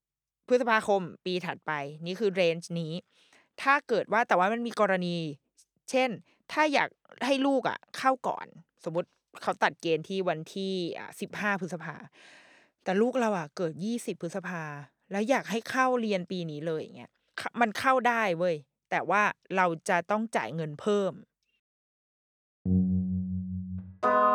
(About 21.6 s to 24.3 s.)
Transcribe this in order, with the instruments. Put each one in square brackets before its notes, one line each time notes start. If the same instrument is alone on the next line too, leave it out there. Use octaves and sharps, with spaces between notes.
[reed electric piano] F#2
[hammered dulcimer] G#3 B3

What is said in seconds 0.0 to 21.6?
พฤษภาคมปีถัดไปนี่คือเรนจ์นี้ถ้าเกิดว่าแต่ว่ามันมีกรณีเช่นถ้าอยากให้ลูกอะ เข้าก่อนสมมติเขาตัดเกณฑ์ที่วันที่อ่าสิบห้าพฤษภาแต่ลูกเราอะ เกิดยี่สิบพฤษภาแล้วอยากให้เข้าเรียนปีนี้เลยอย่างเงี้ยมันเข้าได้เว้ยแต่ว่าเราจะต้องจ่ายเงินเพิ่ม